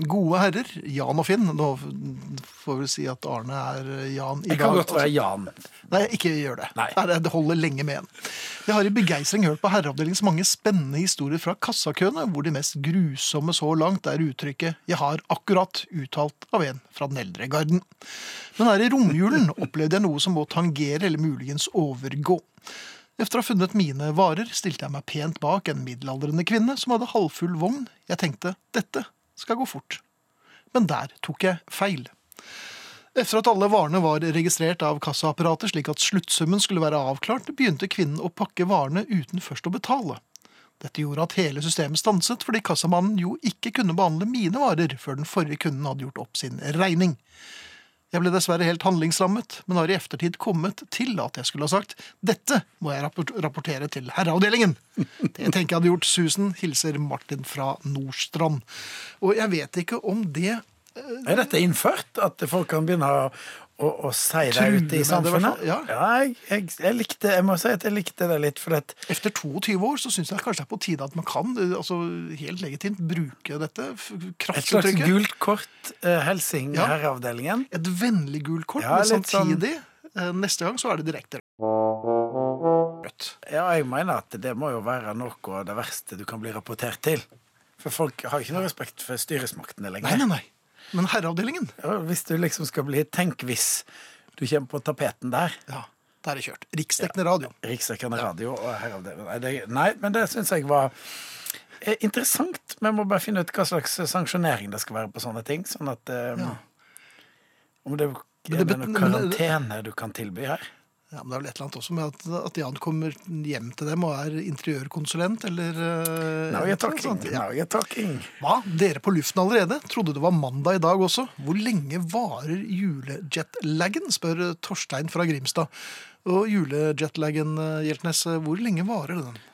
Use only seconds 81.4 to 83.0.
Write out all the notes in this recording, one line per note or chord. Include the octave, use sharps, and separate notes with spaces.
A2
A#2
C3
E3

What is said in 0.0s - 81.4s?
Gode herrer, Jan og Finn. Nå får vi si at Arne er Jan i Det kan godt være Jan. Nei, ikke gjør det. Nei. det holder lenge med en. Jeg har i begeistring hørt på Herreavdelingens mange spennende historier fra kassakøene, hvor de mest grusomme så langt er uttrykket 'jeg har akkurat' uttalt av en fra den eldre garden. Men her i romjulen opplevde jeg noe som må tangere eller muligens overgå. Efter å ha funnet mine varer, stilte jeg meg pent bak en middelaldrende kvinne som hadde halvfull vogn. Jeg tenkte dette skal gå fort. Men der tok jeg feil. Efter at alle varene var registrert av kassaapparatet slik at sluttsummen skulle være avklart, begynte kvinnen å pakke varene uten først å betale. Dette gjorde at hele systemet stanset, fordi kassamannen jo ikke kunne behandle mine varer før den forrige kunden hadde gjort opp sin regning. Jeg ble dessverre helt handlingslammet, men har i eftertid kommet til at jeg skulle ha sagt dette må jeg rapportere til herreavdelingen. Det tenker jeg hadde gjort susen, hilser Martin fra Nordstrand. Og jeg vet ikke om det Er dette innført? At folk kan begynne å, å, å det ute i samfunnet? ja. jeg, jeg, jeg likte Jeg må si at jeg likte det litt, for at Efter 22 år så syns jeg kanskje det er på tide at man kan altså, helt legitimt bruke dette et slags gult kort, uh, helsing Ja. herreavdelingen. Et vennlig gult kort, Ja, men sånn- samtidig eh, neste gang så er det direkte